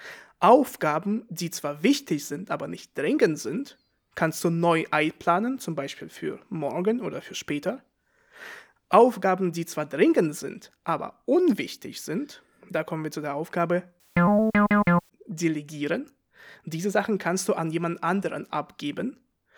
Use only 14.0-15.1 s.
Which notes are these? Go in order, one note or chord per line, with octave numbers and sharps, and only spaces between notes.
F3
G#3
A3
G#3
G#3
F3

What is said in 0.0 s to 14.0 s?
Aufgaben, die zwar wichtig sind, aber nicht dringend sind, kannst du neu einplanen, zum Beispiel für morgen oder für später. Aufgaben, die zwar dringend sind, aber unwichtig sind, da kommen wir zu der Aufgabe